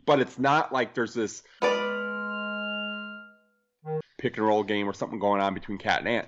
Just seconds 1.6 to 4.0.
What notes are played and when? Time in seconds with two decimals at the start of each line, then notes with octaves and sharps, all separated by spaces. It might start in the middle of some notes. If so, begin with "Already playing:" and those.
1.62 G#3 B3 B4 D5 F6
3.85 D#3